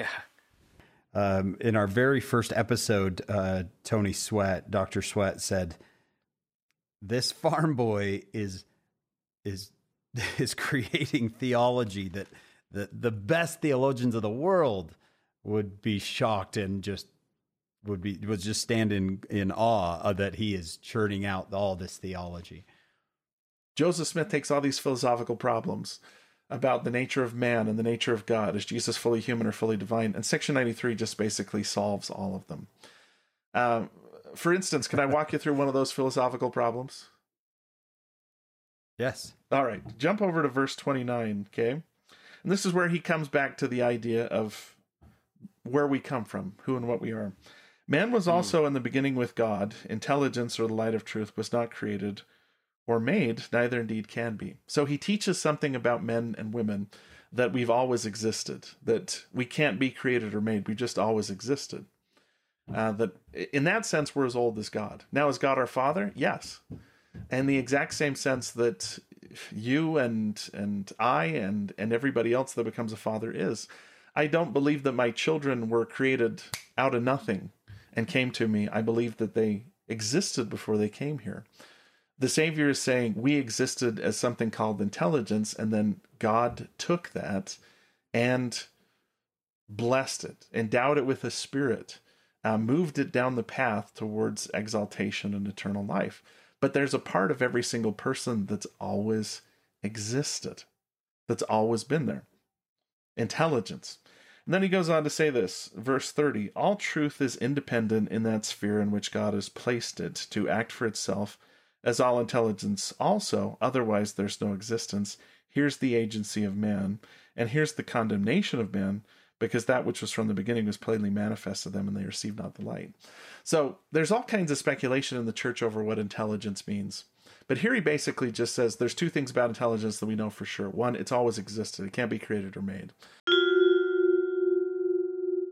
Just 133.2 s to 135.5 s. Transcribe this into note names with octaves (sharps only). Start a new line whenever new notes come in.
F4 F#4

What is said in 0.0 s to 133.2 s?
Yeah. Um, in our very first episode, uh, Tony Sweat, Dr. Sweat said, This farm boy is is is creating theology that the the best theologians of the world would be shocked and just would be would just stand in in awe that he is churning out all this theology. Joseph Smith takes all these philosophical problems about the nature of man and the nature of God. Is Jesus fully human or fully divine? And section 93 just basically solves all of them. Um, for instance, can I walk you through one of those philosophical problems? Yes. All right. Jump over to verse 29, okay? And this is where he comes back to the idea of where we come from, who and what we are. Man was hmm. also in the beginning with God. Intelligence or the light of truth was not created or made, neither indeed can be. So he teaches something about men and women that we've always existed, that we can't be created or made, we just always existed. Uh, that in that sense, we're as old as God. Now, is God our Father? Yes. In the exact same sense that you and and I and and everybody else that becomes a father is. I don't believe that my children were created out of nothing and came to me. I believe that they existed before they came here. The Savior is saying we existed as something called intelligence, and then God took that and blessed it, endowed it with a spirit, uh, moved it down the path towards exaltation and eternal life. But there's a part of every single person that's always existed, that's always been there intelligence. And then he goes on to say this, verse 30 All truth is independent in that sphere in which God has placed it to act for itself, as all intelligence also, otherwise there's no existence. Here's the agency of man, and here's the condemnation of man, because that which was from the beginning was plainly manifest to them, and they received not the light. So there's all kinds of speculation in the church over what intelligence means. But here he basically just says there's two things about intelligence that we know for sure. One, it's always existed, it can't be created or made.